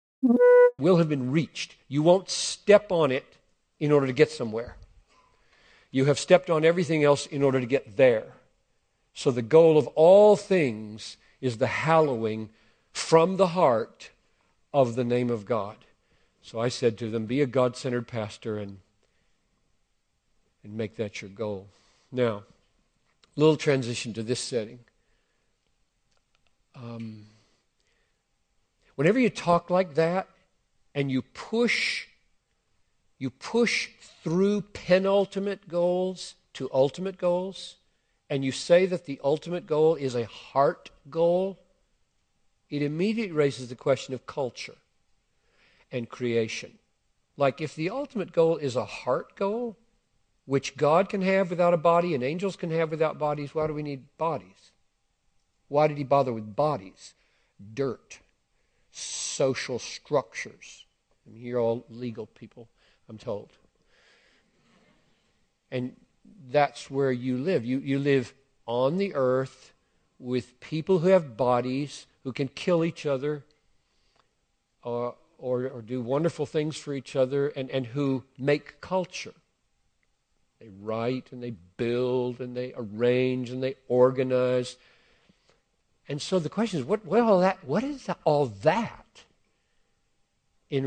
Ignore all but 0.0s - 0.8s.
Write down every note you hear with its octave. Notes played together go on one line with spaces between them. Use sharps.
C4
A#3
B3
B4